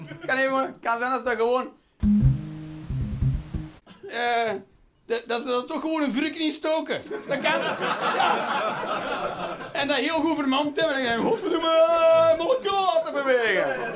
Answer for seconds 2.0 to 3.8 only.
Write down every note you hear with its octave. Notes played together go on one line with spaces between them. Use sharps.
G#3
C3
D#3
C3
G#2
C3
C3
D#3
D#3